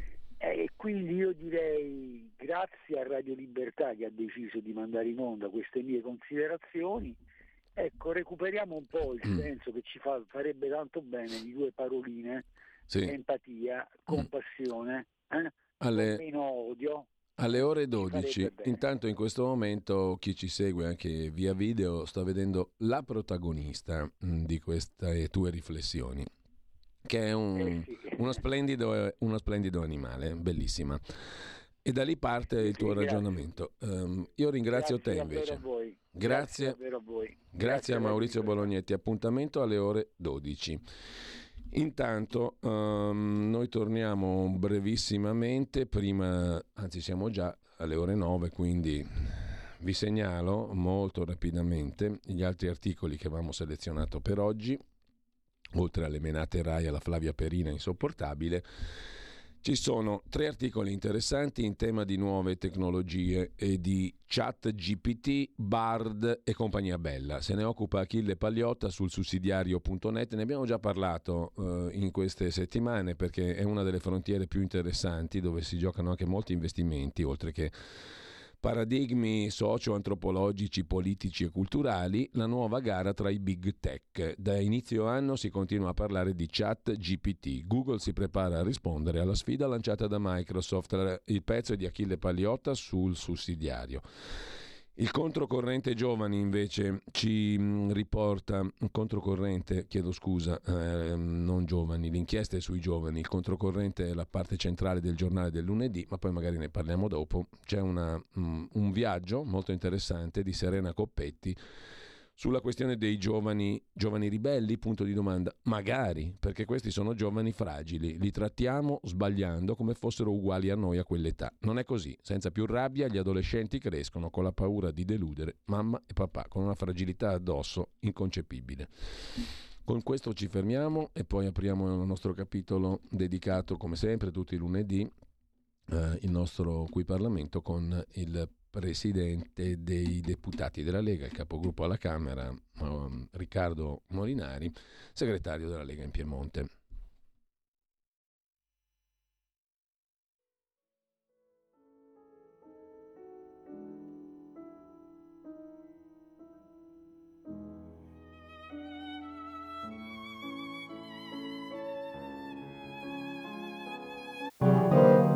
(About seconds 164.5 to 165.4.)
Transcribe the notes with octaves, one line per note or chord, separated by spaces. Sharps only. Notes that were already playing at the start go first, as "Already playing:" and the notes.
C3 E3 F#3 G3 G#4
D3 G3 A#3 D#4 B4 C5 D#5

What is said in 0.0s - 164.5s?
E quindi io direi grazie a Radio Libertà che ha deciso di mandare in onda queste mie considerazioni, ecco, recuperiamo un po' il mm. senso che ci fa, farebbe tanto bene di due paroline sì. empatia, mm. compassione, eh? Alle... meno odio. Alle ore 12, intanto in questo momento chi ci segue anche via video sta vedendo la protagonista mm, di queste tue riflessioni, che è un, eh sì. uno, splendido, uno, splendido, animale, bellissima. E da lì parte il tuo grazie. ragionamento. Um, io ringrazio grazie te invece. Grazie, grazie, a voi. Grazie, a Maurizio Bolognetti. Appuntamento alle ore 12. Intanto um, noi torniamo brevissimamente, prima, anzi siamo già alle ore 9, quindi vi segnalo molto rapidamente gli altri articoli che avevamo selezionato per oggi, oltre alle menate Rai alla Flavia Perina insopportabile. Ci sono tre articoli interessanti in tema di nuove tecnologie e di chat GPT, Bard e compagnia bella. Se ne occupa Achille Pagliotta sul sussidiario.net. Ne abbiamo già parlato eh, in queste settimane perché è una delle frontiere più interessanti dove si giocano anche molti investimenti, oltre che Paradigmi socio-antropologici, politici e culturali, la nuova gara tra i big tech. Da inizio anno si continua a parlare di chat GPT. Google si prepara a rispondere alla sfida lanciata da Microsoft. Il pezzo di Achille Pagliotta sul sussidiario. Il controcorrente giovani invece ci mm, riporta, controcorrente, chiedo scusa, eh, non giovani, l'inchiesta è sui giovani, il controcorrente è la parte centrale del giornale del lunedì, ma poi magari ne parliamo dopo. C'è una, um, un viaggio molto interessante di Serena Coppetti sulla questione dei giovani, giovani ribelli, punto di domanda, magari, perché questi sono giovani fragili, li trattiamo sbagliando come fossero uguali a noi a quell'età. Non è così, senza più rabbia gli adolescenti crescono con la paura di deludere mamma e papà, con una fragilità addosso inconcepibile. Con questo ci fermiamo e poi apriamo il nostro capitolo dedicato, come sempre, tutti i lunedì, eh, il nostro qui Parlamento con il presidente dei deputati della Lega, il capogruppo alla Camera, um, Riccardo Molinari, segretario della Lega in Piemonte.